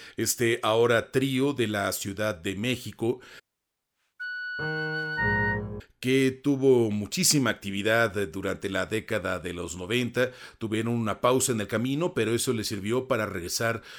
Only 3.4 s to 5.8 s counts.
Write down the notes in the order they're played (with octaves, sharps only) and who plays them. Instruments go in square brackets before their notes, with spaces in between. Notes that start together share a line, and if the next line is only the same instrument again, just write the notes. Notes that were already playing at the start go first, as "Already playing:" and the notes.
[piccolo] F#6
[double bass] D#3
[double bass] A#1 G#2 [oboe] A#5